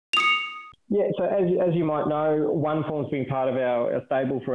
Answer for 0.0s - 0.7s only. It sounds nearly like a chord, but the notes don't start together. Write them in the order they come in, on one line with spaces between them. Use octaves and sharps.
F7 D#6 C#7